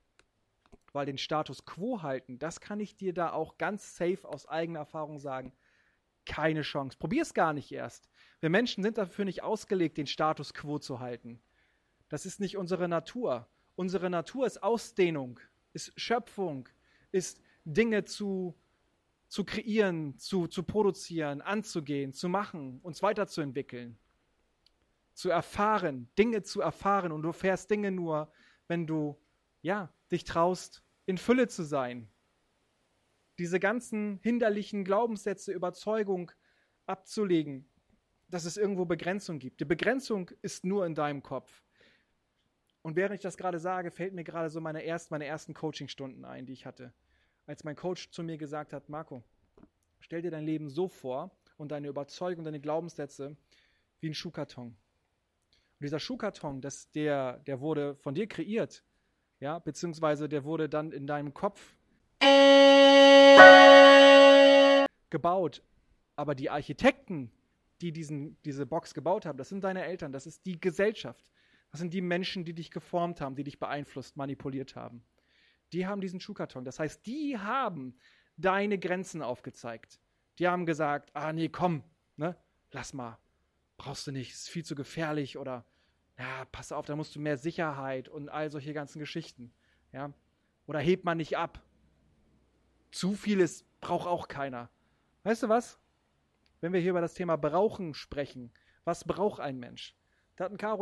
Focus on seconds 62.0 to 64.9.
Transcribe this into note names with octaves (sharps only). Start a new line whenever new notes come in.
C#4
C#5 D#5 F#5